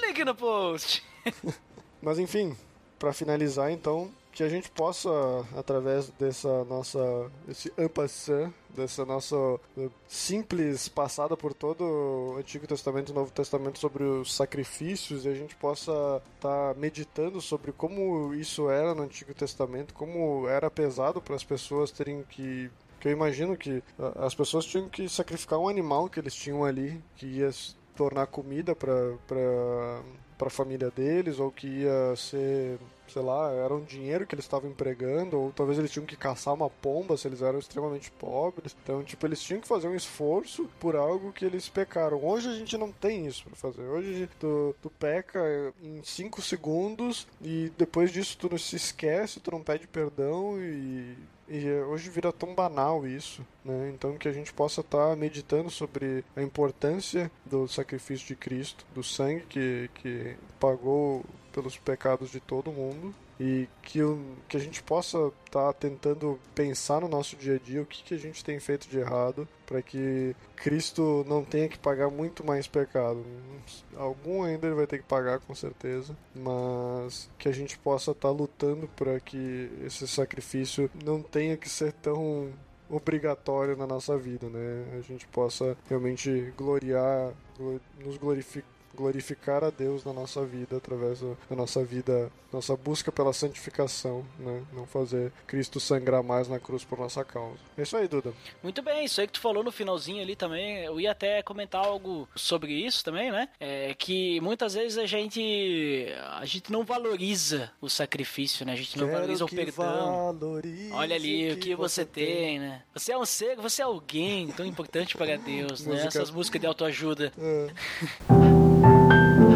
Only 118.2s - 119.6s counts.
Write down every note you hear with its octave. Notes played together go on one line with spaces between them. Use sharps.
E2 C3 G3 G5
E2 C3 G3 A5
G6
A#2 F3 A3 C4